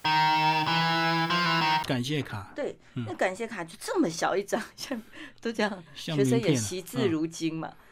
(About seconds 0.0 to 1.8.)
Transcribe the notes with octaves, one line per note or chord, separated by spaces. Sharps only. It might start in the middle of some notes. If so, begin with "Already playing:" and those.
D#3
E3
F3
E3
D#3